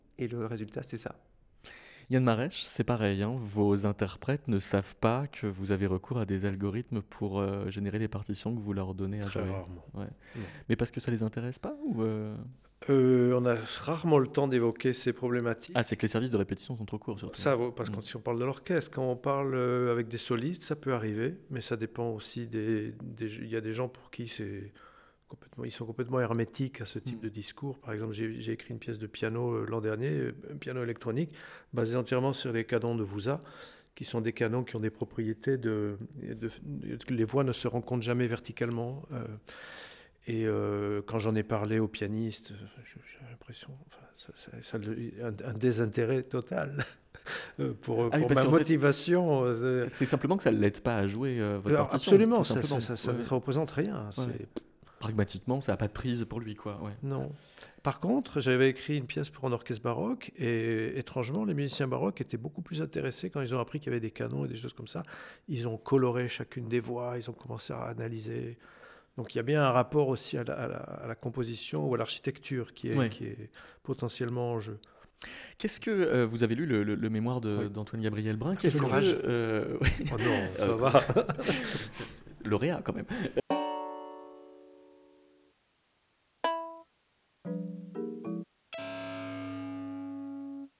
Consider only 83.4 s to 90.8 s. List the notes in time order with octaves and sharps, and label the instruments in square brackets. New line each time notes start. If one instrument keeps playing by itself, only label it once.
[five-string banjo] D4 F#4 G5 [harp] A4 C#5 A#5
[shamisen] E4
[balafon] F3 G3 D4 B4
A#3 D#4 G4 G#4 A#4
F3 G#3 E4 A4
[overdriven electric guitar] C#4 E5